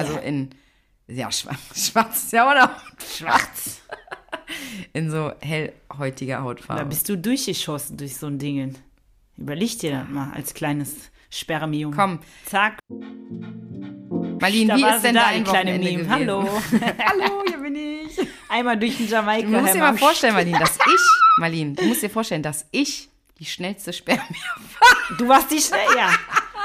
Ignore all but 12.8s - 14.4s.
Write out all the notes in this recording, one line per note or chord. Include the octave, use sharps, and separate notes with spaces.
A3 C4 F4 A#4
A#2 F3 A3
C3 G3 D4
F3 A3 C4 D#4 A#4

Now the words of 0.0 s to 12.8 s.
Also Ja. in, ja, schwarz, schwarz ja noch schwarz. In so hellhäutiger Da Hautfarbe. bist du durchgeschossen durch so ein Ding. Überleg dir das mal als kleines Spermium. Komm, Zack,